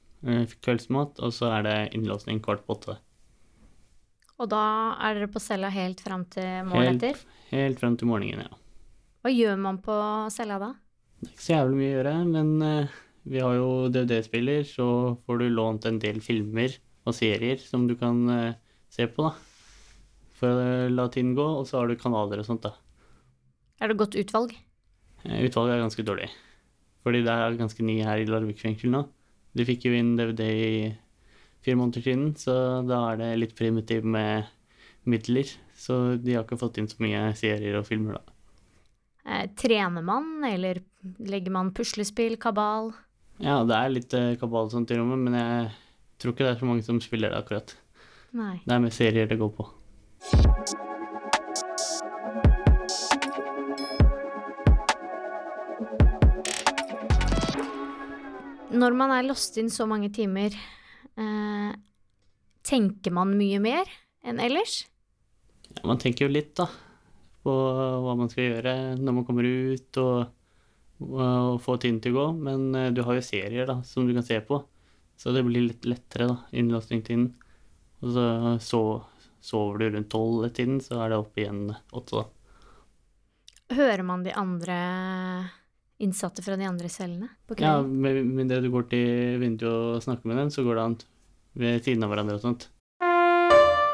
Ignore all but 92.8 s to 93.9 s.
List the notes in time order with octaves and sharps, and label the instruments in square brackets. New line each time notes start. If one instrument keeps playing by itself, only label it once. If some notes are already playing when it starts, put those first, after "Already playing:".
[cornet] F4
[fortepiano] D5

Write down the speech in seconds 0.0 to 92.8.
eh, kveldsmat, og så er det innlåsning kvart på åtte. Og da er dere på cella helt fram til morgenen etter? Helt frem til morgenen, ja. Hva gjør man på cella da? Det er ikke så jævlig mye å gjøre, men eh, vi har jo DVD-spiller, så får du lånt en del filmer og serier som du kan se på, da. For å la tiden gå, og så har du kanaler og sånt, da. Er det godt utvalg? Eh, Utvalget er ganske dårlig, fordi det er ganske ny her i Larvik fengsel nå. De fikk jo inn DVD i fire måneder siden, så da er det litt primitiv med midler. Så de har ikke fått inn så mye serier og filmer, da. Eh, trener man, eller legger man puslespill, kabal? Ja, det er litt eh, kabal og sånt i rommet, men jeg tror ikke det er så mange som spiller det akkurat. Nei. Det er med serier det går på. Når man er låst inn så mange timer, eh, tenker man mye mer enn ellers? Ja, man tenker jo litt, da, på hva man skal gjøre når man kommer ut, og, og få tiden til å gå. Men eh, du har jo serier da, som du kan se på, så det blir litt lettere, da, innlåsningstiden. Og så so sover du rundt tolv-tiden, så er det opp igjen åtte, da. Hører man de andre innsatte fra de andre cellene på Ja, med, med det du går til vinduet og snakker med dem, så går det an ved siden av hverandre og sånt.